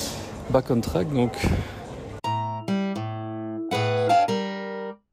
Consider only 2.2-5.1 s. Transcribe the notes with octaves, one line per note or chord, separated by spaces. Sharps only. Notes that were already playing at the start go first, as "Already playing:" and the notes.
A2 A#5
G3
A2
A2 G#4 B4 F#5
G2 C#4 D4 F5 G5 A5
G3 A#4